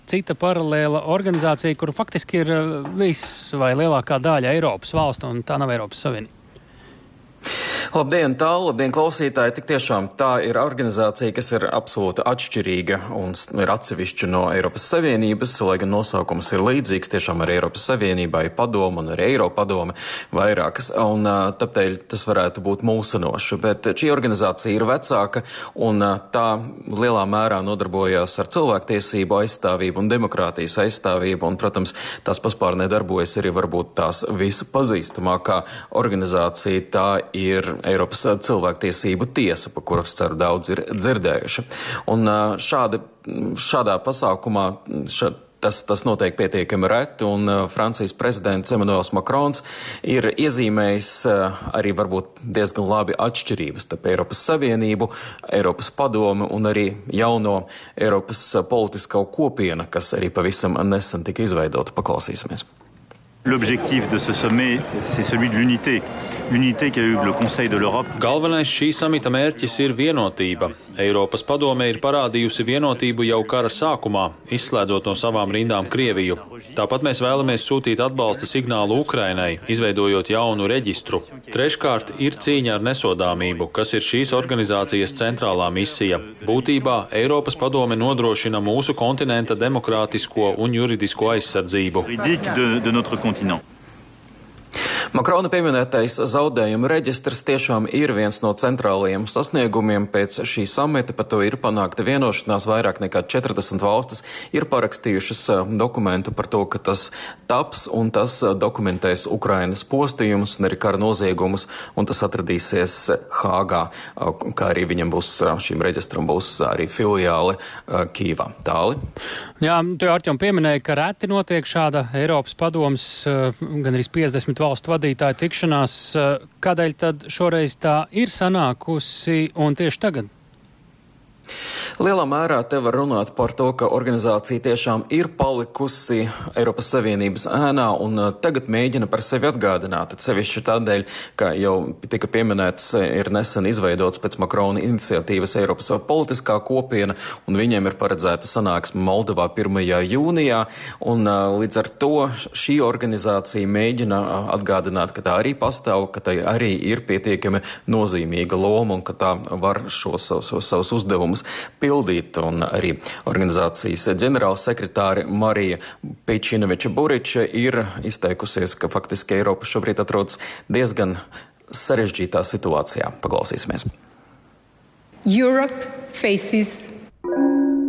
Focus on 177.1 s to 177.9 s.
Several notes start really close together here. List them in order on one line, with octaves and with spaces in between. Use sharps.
F4 C5 D5 C#4 E4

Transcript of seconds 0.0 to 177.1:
cita paralēla organizācija, kuru faktiski ir eh, viss vai lielākā daļa Eiropas valstu, un tā nav Eiropas Savienība. Labdien, tālu, labdien, klausītāji! Tik tiešām tā ir organizācija, kas ir absolūti atšķirīga un ir atsevišķa no Eiropas Savienības, lai gan nosaukums ir līdzīgs. Tiešām arī Eiropas Savienībai padoma un arī Eiropa padome vairākas, un tāpēc tas varētu būt mūsinoši. Bet šī organizācija ir vecāka un tā lielā mērā nodarbojās ar cilvēktiesību aizstāvību un demokrātijas aizstāvību, un, protams, tās paspār nedarbojas arī varbūt tās vispazīstamākā organizācija. Tā ir Eiropas cilvēktiesību tiesa, par kuru, es ceru, daudz ir dzirdējuši. Un šādi, šādā pasākumā šā, Tas, tas notiek pietiekami reti, un uh, Francijas prezidents Emmanuels Macrons ir iezīmējis arī varbūt diezgan labi atšķirības starp Eiropas Savienību, Eiropas padomu un arī jauno Eiropas politisko kopienu, kas arī pavisam nesen tika izveidota. Paklausīsimies! L'objectif de ce sommet, c'est celui de l'unité. L'unité qu'a eu le Conseil de l'Europe. Galvenais šī samita mērķis ir vienotība. Eiropas padome ir parādījusi vienotību jau kara sākumā, izslēdzot no savām rindām Krieviju. Tāpat mēs vēlamies sūtīt atbalsta signālu Ukrainai, izveidojot jaunu reģistru. Treškārt ir cīņa ar nesodāmību, kas ir šīs organizācijas centrālā misija. Būtībā Eiropas padome nodrošina mūsu kontinenta demokrātisko un juridisko aizsardzību. De, de continent. Makrona pieminētais zaudējumu reģistrs tiešām ir viens no centrālajiem sasniegumiem pēc šī samita. Par to ir panākta vienošanās. Vairāk nekā 40 valstis ir parakstījušas eh, dokumentu par to, ka tas taps un tas eh, dokumentēs Ukrainas postījumus un arī kara noziegumus, un tas atradīsies Hāgā, eh, kā arī viņam būs šīm reģistram būs arī filiāli Kīvā. Tāli. Jā, tu jau pieminēji, ka reti notiek šāda Eiropas padomas gan arī 50 valstu vadītāju tikšanās. Eh, kādēļ tad šoreiz tā ir sanākusi un tieši tagad? Lielā mērā te var runāt par to, ka organizācija tiešām ir palikusi Eiropas Savienības ēnā un uh, tagad mēģina par sevi atgādināt. Sevišķi tādēļ, ka jau tika pieminēts, uh, ir nesen izveidots pēc Makrona iniciatīvas Eiropas politiskā kopiena, un viņiem ir paredzēta sanāksme Moldovā 1. jūnijā. Un, uh, līdz ar to šī organizācija mēģina atgādināt, ka tā arī pastāv, ka tai arī ir pietiekami nozīmīga loma un ka tā var šos savus, savus uzdevumus pildīt. Un arī organizācijas ģenerālsekretāre Marija Pečinoviča Buriča ir izteikusies, ka faktiski Eiropa šobrīd atrodas diezgan sarežģītā situācijā. Paklausīsimies! Europe faces